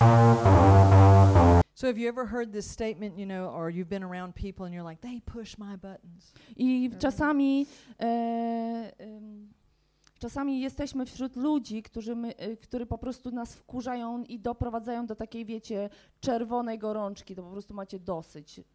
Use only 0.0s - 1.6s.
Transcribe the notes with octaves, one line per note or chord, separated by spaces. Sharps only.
A#2
G2
F2
G2
G2
F2